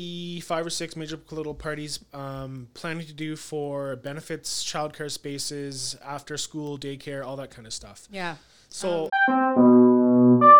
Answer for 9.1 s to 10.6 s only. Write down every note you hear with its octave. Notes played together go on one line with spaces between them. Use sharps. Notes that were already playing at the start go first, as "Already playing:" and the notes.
G5
C4
B2
D5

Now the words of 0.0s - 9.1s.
the five or six major political parties um, planning to do for benefits, childcare spaces, after school, daycare, all that kind of stuff? Yeah. So,